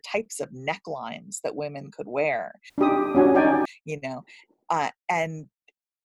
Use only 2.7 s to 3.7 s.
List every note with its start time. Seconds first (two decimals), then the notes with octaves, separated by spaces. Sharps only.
2.78 D4 D#4 G4 D#6
3.15 C#4 D4 F#4 G#5
3.35 D#4 D5 G5 G#5